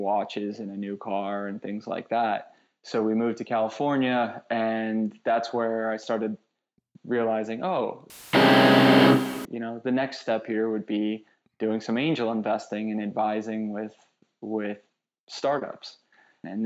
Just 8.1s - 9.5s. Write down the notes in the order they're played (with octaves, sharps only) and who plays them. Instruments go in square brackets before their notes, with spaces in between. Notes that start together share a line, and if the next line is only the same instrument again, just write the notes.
[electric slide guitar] C3 G3 G#3 C#4 G4 A#4